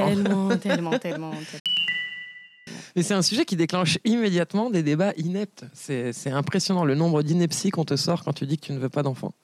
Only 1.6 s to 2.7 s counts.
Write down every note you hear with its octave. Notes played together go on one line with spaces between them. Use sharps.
F#7
F7
B6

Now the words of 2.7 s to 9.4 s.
Mais c'est un sujet qui déclenche immédiatement des débats ineptes. C'est c'est impressionnant le nombre d'inepties qu'on te sort quand tu dis que tu ne veux pas d'enfant.